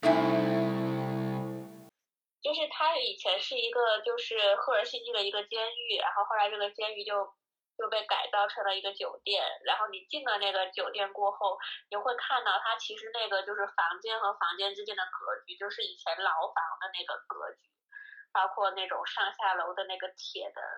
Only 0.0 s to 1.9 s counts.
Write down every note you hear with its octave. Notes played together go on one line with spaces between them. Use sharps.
C2 A3 C4 D#4 E4 E5 G#5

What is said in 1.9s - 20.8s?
就是它以前是一个就是赫尔辛基的一个监狱，然后后来这个监狱就就被改造成了一个酒店，然后你进了那个酒店过后，你会看到它其实那个就是房间和房间之间的格局，就是以前牢房的那个格局，包括那种上下楼的那个铁的